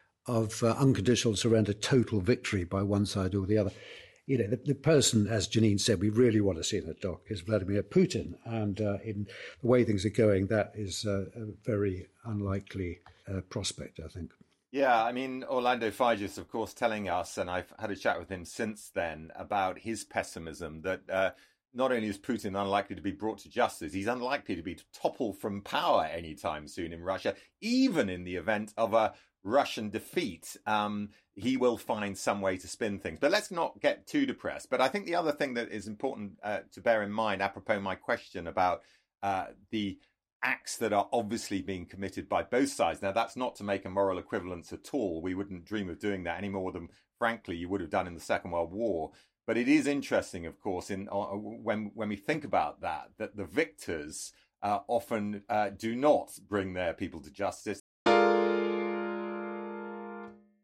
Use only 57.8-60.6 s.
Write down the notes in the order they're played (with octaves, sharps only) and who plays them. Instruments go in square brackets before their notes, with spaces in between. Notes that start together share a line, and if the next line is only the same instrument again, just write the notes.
[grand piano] G#3 F4 A4 A#4 D5 F5